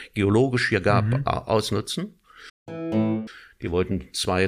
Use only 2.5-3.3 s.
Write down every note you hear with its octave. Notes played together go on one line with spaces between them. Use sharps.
E3
A2